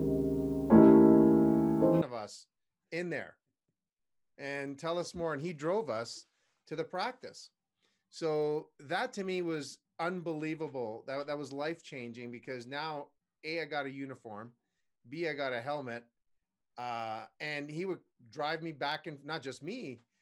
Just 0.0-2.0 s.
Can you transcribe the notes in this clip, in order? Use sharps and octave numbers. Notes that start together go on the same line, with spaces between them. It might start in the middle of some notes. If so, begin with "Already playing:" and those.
Already playing: C#2 C3 D#3
D#2 D#3 A3 C#4 E4
E3 C4 D#4 A4 C5